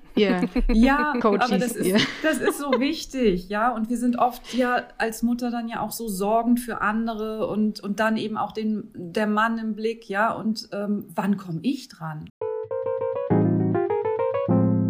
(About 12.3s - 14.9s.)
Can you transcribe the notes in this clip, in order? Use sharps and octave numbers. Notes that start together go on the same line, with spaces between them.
A4 B4
A#4 C5
A#4 C5
A#4 C5
B4 C#5
A2 E3 G3 C4 D#4 F#4 G#4
F4
F#4
F4 G4
G#4 A#4
A4 B4
A#4 C5
B4 C#5
A2 F3 G#3 C4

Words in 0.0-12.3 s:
Ihr ja, Coaches. Aber das ist, das ist so wichtig, ja. Und wir sind oft ja als Mutter dann ja auch so sorgend für andere und, und dann eben auch den, der Mann im Blick, ja. Und ähm, wann komme ich dran?